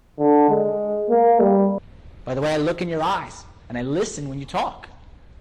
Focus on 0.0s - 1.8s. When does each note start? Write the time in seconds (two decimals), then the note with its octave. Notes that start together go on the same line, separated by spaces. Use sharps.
0.19 D3
0.50 G#3
1.09 A#3
1.40 G3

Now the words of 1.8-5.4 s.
By the way I look in your eyes and I listen when you talk.